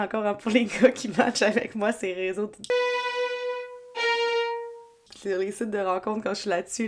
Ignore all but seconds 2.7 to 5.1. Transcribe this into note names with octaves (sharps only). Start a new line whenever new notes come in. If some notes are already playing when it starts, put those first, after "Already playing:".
Already playing: B4
A#4